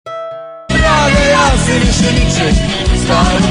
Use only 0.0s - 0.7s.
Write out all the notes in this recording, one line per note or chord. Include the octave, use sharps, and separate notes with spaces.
D#3 E5
D#3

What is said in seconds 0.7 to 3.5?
draga, ja se više ničeg starog